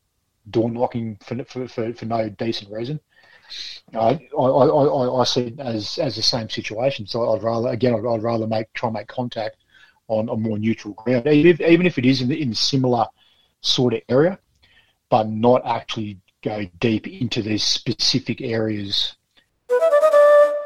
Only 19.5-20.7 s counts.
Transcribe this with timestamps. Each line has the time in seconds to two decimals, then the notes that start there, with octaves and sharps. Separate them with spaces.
19.70 B4
19.80 E5
19.91 D5
20.01 D#5
20.12 D5